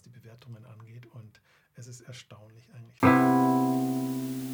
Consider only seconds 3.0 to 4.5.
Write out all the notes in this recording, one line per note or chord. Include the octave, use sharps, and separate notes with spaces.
C3 B3 E4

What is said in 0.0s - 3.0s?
die Bewertungen angeht und es ist erstaunlich eigentlich,